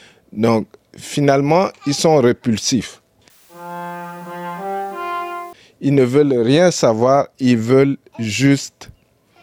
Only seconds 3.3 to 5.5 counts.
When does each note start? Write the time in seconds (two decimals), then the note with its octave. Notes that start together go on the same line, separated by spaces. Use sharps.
3.54 F3
4.24 F3
4.60 G3
4.94 F4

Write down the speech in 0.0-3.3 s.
Donc, finalement, ils sont répulsifs.